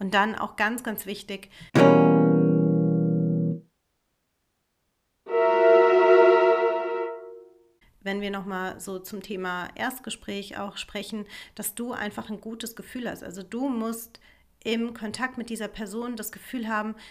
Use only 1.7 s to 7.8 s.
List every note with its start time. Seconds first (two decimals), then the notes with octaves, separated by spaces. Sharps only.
1.75 B2 E3 G3 A#3 C#4
5.30 F4 F#4 A#4 E5